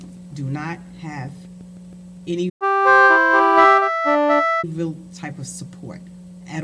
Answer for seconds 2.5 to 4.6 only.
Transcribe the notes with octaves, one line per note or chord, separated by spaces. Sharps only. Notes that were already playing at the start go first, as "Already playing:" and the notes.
G4
C5
E4
G4
E5
E5
D4
E5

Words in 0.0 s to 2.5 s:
do not have any